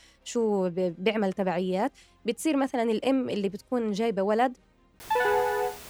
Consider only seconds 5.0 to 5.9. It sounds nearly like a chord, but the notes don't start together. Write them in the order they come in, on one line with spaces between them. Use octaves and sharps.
A5 B4 F#5 G#4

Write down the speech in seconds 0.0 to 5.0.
شو بي بيعمل تبعيات. بتصير مثلا الأم اللي بتكون جايبة ولد